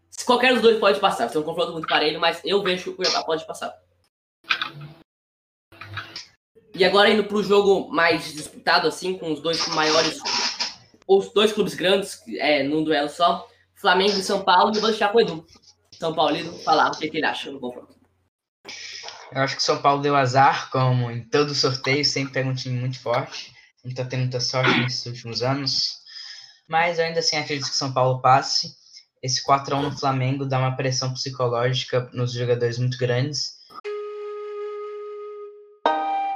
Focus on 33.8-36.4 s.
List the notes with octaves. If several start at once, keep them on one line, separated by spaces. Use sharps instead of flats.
G#4
D#4 G5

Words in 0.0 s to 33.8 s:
qualquer dos dois pode passar. Ser um confronto muito parelho, mas eu vejo que o Cuiabá pode passar. E agora indo pro jogo mais disputado, assim, com os dois maiores. Os dois clubes grandes, é, num duelo só. Flamengo e São Paulo, e vou deixar com o Edu. São Paulino falar o que, que ele acha no confronto. Eu acho que o São Paulo deu azar, como em todo sorteio, sempre pega um time muito forte. Não tá tendo muita sorte nesses últimos anos. Mas ainda assim acredito que o São Paulo passe. Esse 4x1 no Flamengo dá uma pressão psicológica nos jogadores muito grandes.